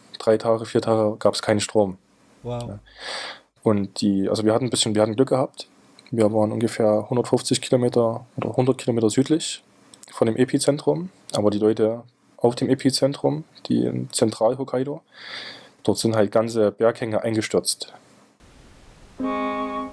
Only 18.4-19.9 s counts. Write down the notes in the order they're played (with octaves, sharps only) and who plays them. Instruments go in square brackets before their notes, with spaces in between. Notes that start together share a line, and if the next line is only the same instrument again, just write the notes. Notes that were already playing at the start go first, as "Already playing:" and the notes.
[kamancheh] G#3 C#6 [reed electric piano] C4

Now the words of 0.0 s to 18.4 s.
drei Tage, vier Tage gab es keinen Strom. Wow. Und die, also wir hatten ein bisschen, wir hatten Glück gehabt. Wir waren ungefähr 150 Kilometer oder 100 Kilometer südlich von dem Epizentrum, aber die Leute auf dem Epizentrum, die in Zentral-Hokkaido, dort sind halt ganze Berghänge eingestürzt.